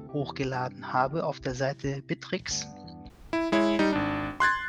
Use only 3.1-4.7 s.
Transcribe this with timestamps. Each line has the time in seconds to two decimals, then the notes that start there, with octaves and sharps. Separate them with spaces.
3.33 E4
3.52 G#3 E4 C#5
3.79 G3 D#4
3.93 G#1 D4
4.40 C6 F#6 G#6 A6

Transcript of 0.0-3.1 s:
hochgeladen habe auf der Seite Bitrix.